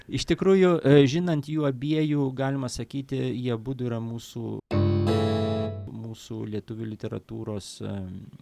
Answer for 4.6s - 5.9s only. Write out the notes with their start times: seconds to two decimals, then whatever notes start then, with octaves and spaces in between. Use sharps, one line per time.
4.71 C#2 G2 C#7 E7
5.07 A2 C#3 E3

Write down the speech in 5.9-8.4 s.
mūsų lietuvių literatūros